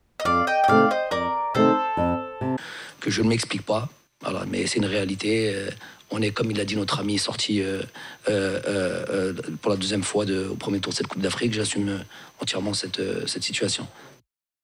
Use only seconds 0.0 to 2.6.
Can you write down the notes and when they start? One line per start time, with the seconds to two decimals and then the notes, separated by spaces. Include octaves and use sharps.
0.20 D#5
0.25 F2 D5 F5
0.47 D#5 G5
0.64 D#5
0.68 C3 D#3 A3 C4 D5 F5
0.91 C5 D#5
1.11 F2 A#4 D5
1.54 C3 D#3 A3 C4 A4 C5
1.97 F2
2.41 C3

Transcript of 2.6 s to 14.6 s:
que, je ne m'explique pas. Voilà, mais c'est une réalité. Euh, On est, comme il a dit notre ami, sorti euh, pour la deuxième fois au premier tour de cette Coupe d'Afrique. J'assume entièrement cette, cette situation.